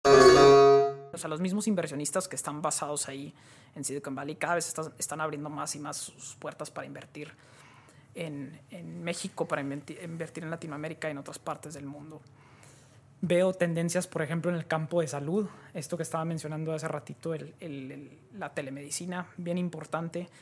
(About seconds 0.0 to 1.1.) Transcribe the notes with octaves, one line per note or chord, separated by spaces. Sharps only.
C#3
C3
F#4
D#3
C#3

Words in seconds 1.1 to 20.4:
o sea, los mismos inversionistas que están basados ahí en Silicon Valley cada vez están abriendo más y más sus puertas para invertir en, en México, para invertir en Latinoamérica y en otras partes del mundo. Veo tendencias, por ejemplo, en el campo de salud, esto que estaba mencionando hace ratito, el, el, la telemedicina, bien importante.